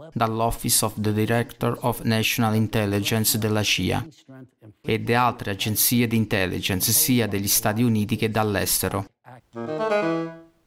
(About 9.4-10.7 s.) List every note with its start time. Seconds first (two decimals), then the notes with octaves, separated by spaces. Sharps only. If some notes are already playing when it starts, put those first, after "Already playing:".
9.55 A#2
9.67 D#3
9.78 A3
9.90 G#3
10.02 E3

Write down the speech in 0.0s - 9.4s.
dall'Office of the Director of National Intelligence della CIA e da altre agenzie di intelligence sia degli Stati Uniti che dall'estero.